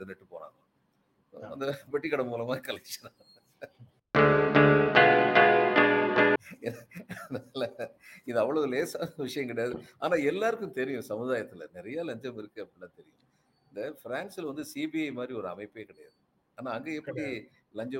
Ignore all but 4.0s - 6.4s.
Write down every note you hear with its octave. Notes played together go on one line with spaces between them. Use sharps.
D2 D3 G#3
D2 D3 G#3
B2 G#3 B3 F4
B2 G#3 B3 F4
B2 G#3 D4
B2 G#3 D4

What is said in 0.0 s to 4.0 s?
நின்றுட்டு போனாங்க அந்த பெட்டி கடை மூலமா கலெக்ஷன்